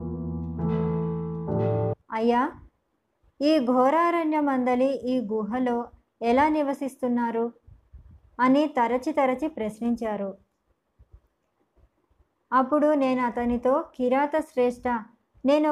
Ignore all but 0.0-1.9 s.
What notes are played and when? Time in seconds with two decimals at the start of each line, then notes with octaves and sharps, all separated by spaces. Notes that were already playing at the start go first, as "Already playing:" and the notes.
Already playing: E2 E3 A#3 F4
0.57 E3 A3 E4
1.47 A2 F3 A3 D4 G4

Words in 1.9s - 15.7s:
అయ్యా ఈ ఘోరారణ్య మందలి ఈ గుహలో ఎలా నివసిస్తున్నారు? అని తరచి తరచి ప్రశ్నించారు. అప్పుడు నేను అతనితో కిరాత శ్రేష్ఠ నేను